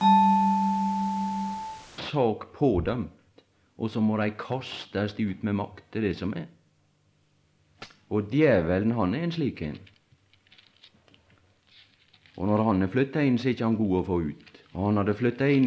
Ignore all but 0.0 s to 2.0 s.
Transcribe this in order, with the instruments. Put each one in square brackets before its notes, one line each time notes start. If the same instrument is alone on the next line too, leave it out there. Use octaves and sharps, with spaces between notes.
[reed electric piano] G3 [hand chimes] A5